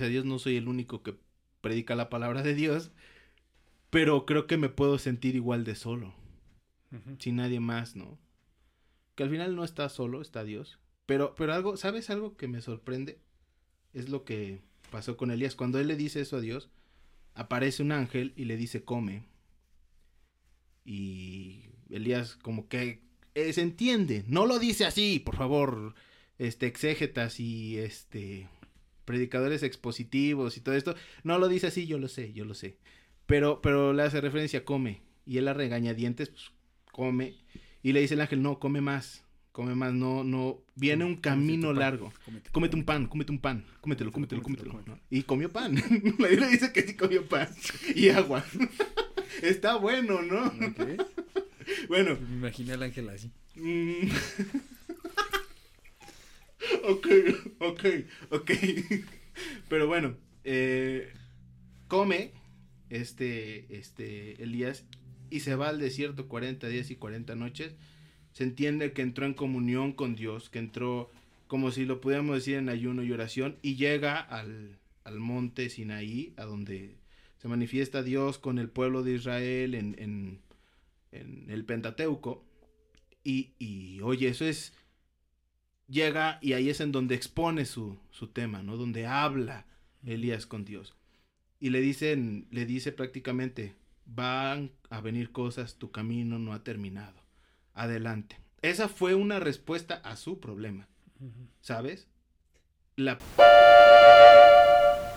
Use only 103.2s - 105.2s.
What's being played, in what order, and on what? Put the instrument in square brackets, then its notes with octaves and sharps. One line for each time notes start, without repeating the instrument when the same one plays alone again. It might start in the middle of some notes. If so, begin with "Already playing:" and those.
[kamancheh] D5 F5